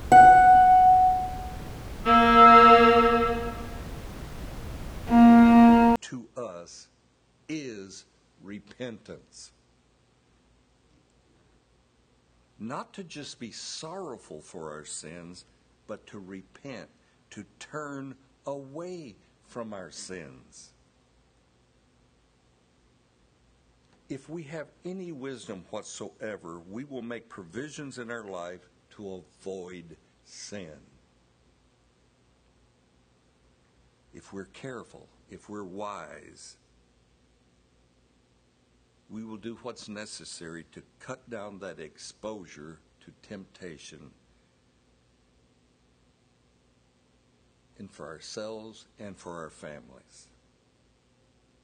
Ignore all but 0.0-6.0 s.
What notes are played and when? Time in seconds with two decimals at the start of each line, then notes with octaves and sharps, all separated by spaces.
0.12 F#5
2.05 A#3 F5 E6
5.09 A#3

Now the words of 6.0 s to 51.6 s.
to us is repentance. Not to just be sorrowful for our sins, but to repent, to turn away from our sins. If we have any wisdom whatsoever, we will make provisions in our life to avoid sin. If we're careful, if we're wise, we will do what's necessary to cut down that exposure to temptation and for ourselves and for our families.